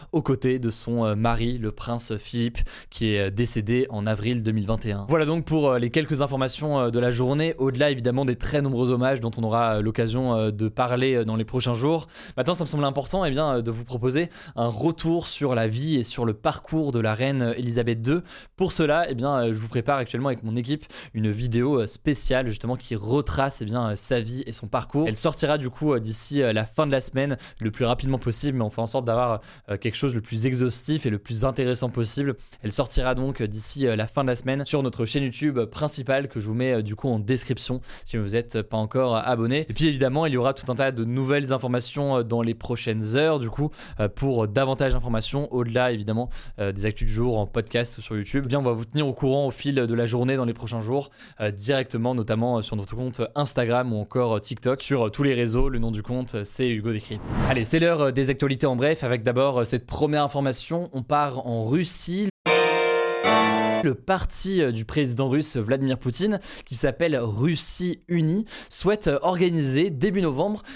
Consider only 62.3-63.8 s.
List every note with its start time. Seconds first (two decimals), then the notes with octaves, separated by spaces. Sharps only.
62.46 F4 A#4 C5 D5 D#5 F#5
63.24 A2 A3 D5 E5 F#5